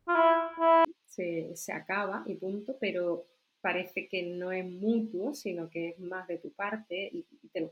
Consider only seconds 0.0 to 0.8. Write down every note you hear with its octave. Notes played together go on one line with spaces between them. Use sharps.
F4
E4
E4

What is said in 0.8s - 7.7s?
se, acaba y punto, pero parece que no es mutuo, sino que es más de tu parte y, te lo